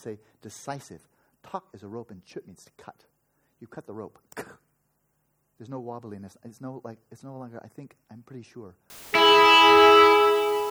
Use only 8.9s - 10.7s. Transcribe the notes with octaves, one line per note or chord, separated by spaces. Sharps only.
E4 G#4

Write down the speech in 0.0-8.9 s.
say decisive, tak is a rope and chut means to cut. You cut the rope. There's no wobbliness. It's no like. It's no longer. I think. I'm pretty sure.